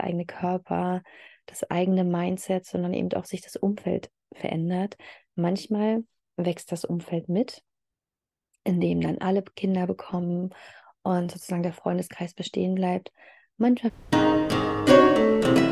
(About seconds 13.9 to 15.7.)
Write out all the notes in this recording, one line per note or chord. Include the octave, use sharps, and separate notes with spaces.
G#2 D#3 D#4
G#2 D#3
D4 D#4 F#4 B4 C#5
A3
E2 C3
E3 E5